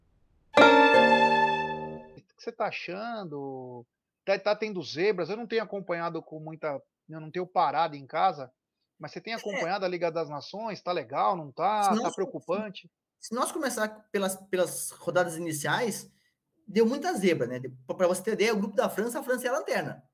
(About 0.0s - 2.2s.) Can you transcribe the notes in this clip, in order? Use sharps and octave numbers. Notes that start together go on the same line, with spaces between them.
C#4 D4 A#4 C5 D5 A5
D#2 G4 C5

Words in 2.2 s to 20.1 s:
O que você está achando? Tá, tá, tendo zebras? Eu não tenho acompanhado com muita. Eu não tenho parado em casa, mas você tem é. acompanhado é. a Liga das Nações? Tá legal? Não tá? Está preocupante? Se nós começar pelas, pelas rodadas iniciais, deu muita zebra, né? Para você ter ideia, o grupo da França, a França é a lanterna.